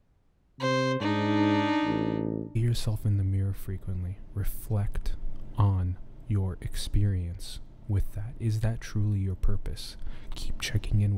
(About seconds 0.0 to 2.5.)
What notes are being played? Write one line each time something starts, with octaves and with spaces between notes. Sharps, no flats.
C3 C5
G#2 D4 D#4
A1